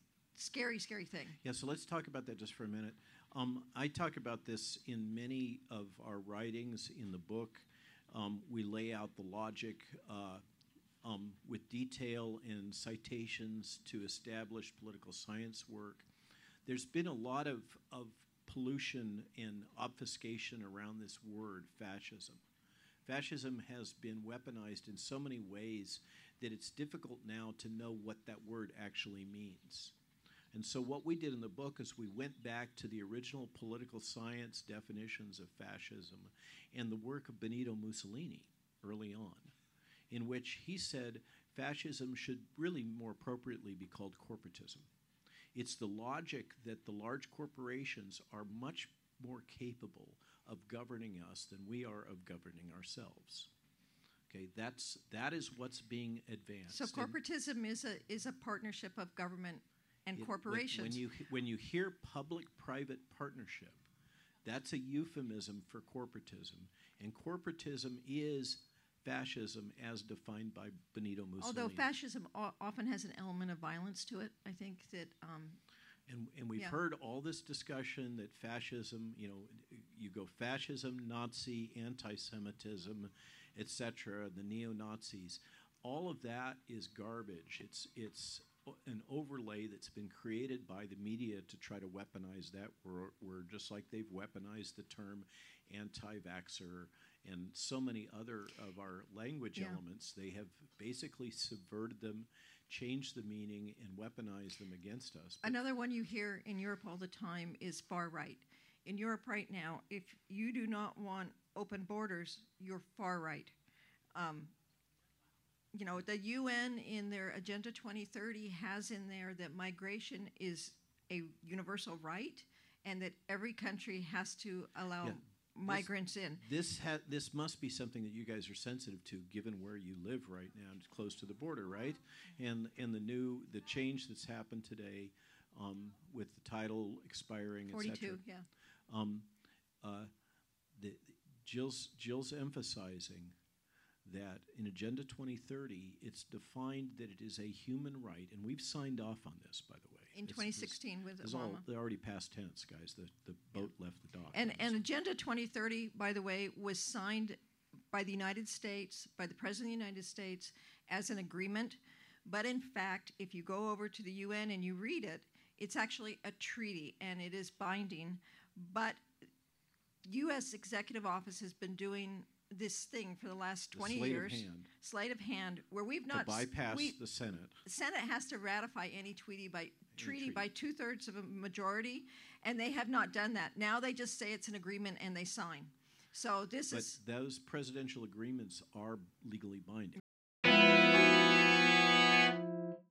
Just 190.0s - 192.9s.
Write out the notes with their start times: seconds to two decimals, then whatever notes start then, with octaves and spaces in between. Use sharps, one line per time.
190.45 F3 G#3 B3 E4 B4 G5
190.94 D#4 F#4 G#5 C#6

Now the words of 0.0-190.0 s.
scary, scary thing. Yeah. So let's talk about that just for a minute. Um, I talk about this in many of our writings in the book. Um, we lay out the logic uh, um, with detail and citations to establish political science work. There's been a lot of, of pollution and obfuscation around this word, fascism. Fascism has been weaponized in so many ways that it's difficult now to know what that word actually means. And so, what we did in the book is we went back to the original political science definitions of fascism and the work of Benito Mussolini early on, in which he said fascism should really more appropriately be called corporatism. It's the logic that the large corporations are much more capable of governing us than we are of governing ourselves. Okay, that's that is what's being advanced. So corporatism is a is a partnership of government and it, corporations. When, when, you when you hear public-private partnership, that's a euphemism for corporatism, and corporatism is fascism as defined by Benito Mussolini. Although fascism often has an element of violence to it, I think that. Um, and, and we've yeah. heard all this discussion that fascism, you know, you go fascism, Nazi, anti-Semitism, etc., the neo-Nazis. All of that is garbage. It's it's an overlay that's been created by the media to try to weaponize that word, just like they've weaponized the term anti-vaxxer and so many other of our language yeah. elements. They have basically subverted them, changed the meaning, and weaponized them against us. But Another one you hear in Europe all the time is far right. In Europe right now, if you do not want open borders, you're far right. Um, you know, the UN in their Agenda 2030 has in there that migration is a universal right and that every country has to allow yeah, migrants this, in. This ha- this must be something that you guys are sensitive to, given where you live right now, it's close to the border, right? And and the new the change that's happened today um, with the title expiring, 42, yeah. Um, uh, the, Jill's Jill's emphasizing that in Agenda 2030, it's defined that it is a human right, and we've signed off on this, by the way. In it's, 2016 with Obama. All, they're already past tense, guys. The, the boat yeah. left the dock. And, and Agenda 2030, by the way, was signed by the United States, by the President of the United States, as an agreement. But in fact, if you go over to the UN and you read it, it's actually a treaty and it is binding. But U.S. Executive Office has been doing this thing for the last 20 the years. Hand, sleight of hand, where we've not to bypass we, the Senate. The Senate has to ratify any treaty by treaty, treaty. by two thirds of a majority, and they have not done that. Now they just say it's an agreement and they sign. So this but is those presidential agreements are legally binding.